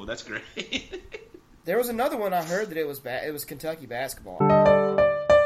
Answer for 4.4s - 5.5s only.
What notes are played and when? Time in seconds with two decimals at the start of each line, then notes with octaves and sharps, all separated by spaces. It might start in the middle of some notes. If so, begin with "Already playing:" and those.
Already playing: D3 G3 D4 A4
4.50 D#5
4.66 D5
4.98 D5
5.30 D5